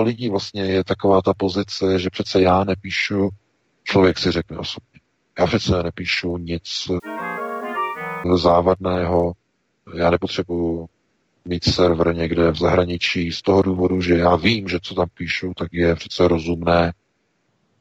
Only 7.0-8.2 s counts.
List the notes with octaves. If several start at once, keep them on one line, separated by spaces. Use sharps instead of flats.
G#3 A3 D#4 A#4
G2 F3 A#3 G#4 C5 C#5
G#3 A#3 A#4 C#5
G#3 A#3 B3 F4
G#2 F#4 A#5 D6
D#3 E3 F#3 B3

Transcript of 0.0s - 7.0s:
lidí vlastně je taková ta pozice, že přece já nepíšu, člověk si řekne osobně, já přece nepíšu nic